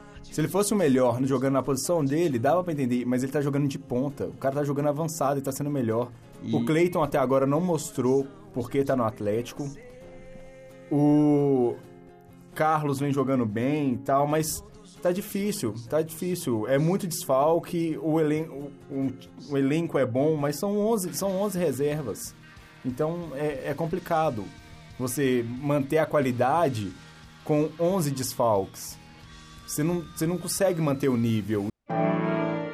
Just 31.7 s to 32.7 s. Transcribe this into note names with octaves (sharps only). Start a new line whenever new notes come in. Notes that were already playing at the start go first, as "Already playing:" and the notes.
A2 E3 F#3 D4 G5
D4 A#4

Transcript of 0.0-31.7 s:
Se ele fosse o melhor jogando na posição dele, dava pra entender, mas ele tá jogando de ponta. O cara tá jogando avançado e tá sendo melhor. E- O Cleiton até agora não mostrou porque tá no Atlético. O Carlos vem jogando bem e tal, mas tá difícil, tá difícil. É muito desfalque, o, elen o, o- elenco é bom, mas são 11, são 11 reservas. Então é, é complicado você manter a qualidade com 11 desfalques. Você não, você não consegue manter o nível.